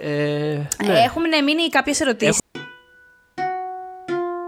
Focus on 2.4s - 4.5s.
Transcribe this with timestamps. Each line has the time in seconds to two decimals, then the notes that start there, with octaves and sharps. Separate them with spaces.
2.55 B4
3.38 F#4
4.08 F4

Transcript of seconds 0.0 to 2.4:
Ε, ναι. Έχουν μείνει κάποιες ερωτήσεις.